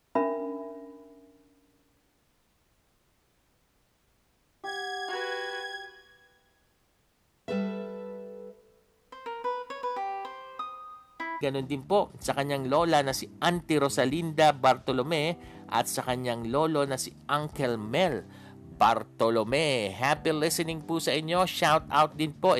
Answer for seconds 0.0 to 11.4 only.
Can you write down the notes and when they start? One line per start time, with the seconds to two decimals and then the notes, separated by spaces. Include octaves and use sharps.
0.15 C#4 D4 A#4 E5 B5
4.64 G4 F#5 G#6
5.08 F#4 B4
7.48 G3 A4 B4 E5
9.12 C5
9.26 A#4
9.44 B4
9.70 C#5
9.83 B4
9.96 G4
10.25 C5
10.59 D#6
11.20 E4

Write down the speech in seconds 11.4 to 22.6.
Ganon din po sa kanyang lola na si Auntie Rosalinda Bartolome at sa kanyang lolo na si Uncle Mel Bartolome. Happy listening po sa inyo. Shout out din po.